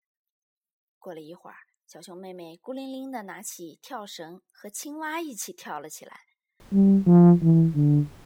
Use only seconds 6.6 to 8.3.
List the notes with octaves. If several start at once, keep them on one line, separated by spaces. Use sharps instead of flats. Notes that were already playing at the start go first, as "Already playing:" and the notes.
G3
F3
E3
D3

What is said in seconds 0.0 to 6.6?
过了一会儿，小熊妹妹孤零零的拿起跳绳，和青蛙一起跳了起来。